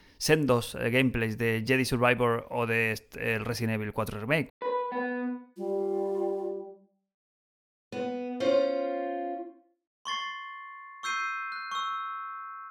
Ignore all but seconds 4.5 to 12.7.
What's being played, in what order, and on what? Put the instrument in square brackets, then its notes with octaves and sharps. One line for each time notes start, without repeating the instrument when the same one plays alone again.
[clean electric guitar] B4
B3
[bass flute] G3 [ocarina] F4
[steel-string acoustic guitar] B3
C#4 F4 C5
[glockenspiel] C6 C#6 A6 C7
C#6 E6 G6 C7 D#7
F#6
C#6 E6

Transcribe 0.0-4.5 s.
sendos eh, gameplays de Jedi Survivor o de el Resident Evil 4 Remake.